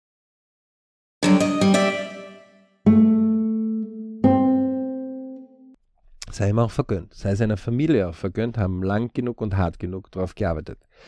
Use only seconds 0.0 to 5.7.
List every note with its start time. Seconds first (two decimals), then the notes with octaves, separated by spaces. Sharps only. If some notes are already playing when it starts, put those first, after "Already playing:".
1.23 D3 F#3 G3
1.40 D#5
1.61 G3
1.74 G4 D5 E5
2.86 A3
4.24 C4